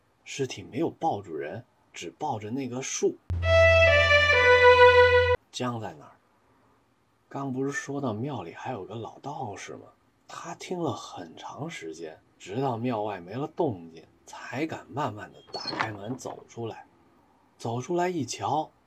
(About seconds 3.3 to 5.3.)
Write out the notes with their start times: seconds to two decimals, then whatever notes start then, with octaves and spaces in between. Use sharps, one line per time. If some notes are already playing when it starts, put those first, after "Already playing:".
Already playing: F2
3.45 E5
3.89 D5
4.35 B4